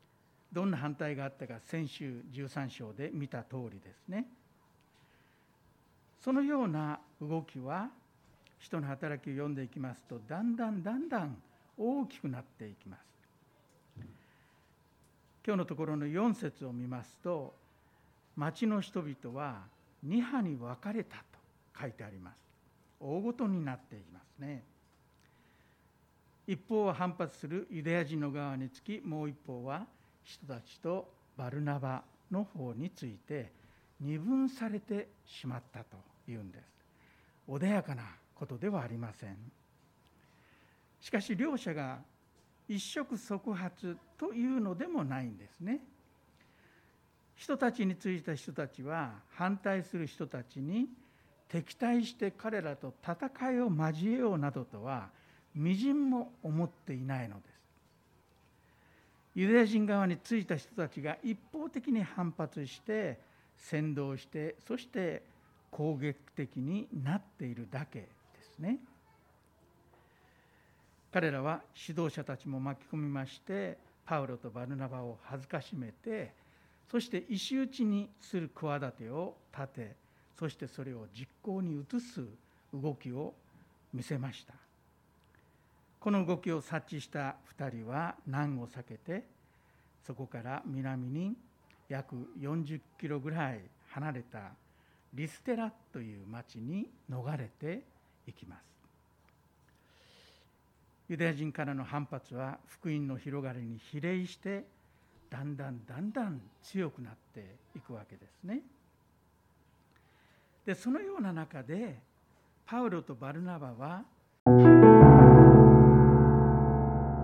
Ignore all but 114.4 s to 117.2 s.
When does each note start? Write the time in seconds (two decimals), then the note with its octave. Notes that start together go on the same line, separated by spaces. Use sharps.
114.46 B2
114.65 E4
114.82 A3
115.01 C#2
115.18 B2
115.36 E4
115.54 A3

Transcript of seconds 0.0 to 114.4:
どんな反対があったか先週13章で見た通りですね。そのような動きは人の働きを読んでいきますとだんだんだんだん大きくなっていきます。今日のところの4節を見ますと 町の人々は 2派に分かれたと 書いてあります。大ごとになっていますね。一方は反発するユダヤ人の側につきもう一方は人たちとバルナバの方について二分されてしまったというんです。穏やかなことではありません。しかし両者が一触即発というのでもないんですね。人たちについた人たちは反対する人たちに敵対して彼らと戦いを交えようなどとはみじんも思っていないのです。ユダヤ人側についた人たちが一方的に反発して先導してそして攻撃的になっているだけですね。彼らは指導者たちも巻き込みましてパウロとバルナバを恥ずかしめてそして石打ちにする企てを立てそしてそれを実行に移す動きを見せました この動きを察知した2人は難を避けて そこから南に 約40キロぐらい離れた リステラという町に逃れていきますユダヤ人からの反発は福音の広がりに比例してだんだんだんだん強くなっていくわけですね。でそのような中でパウロとバルナバは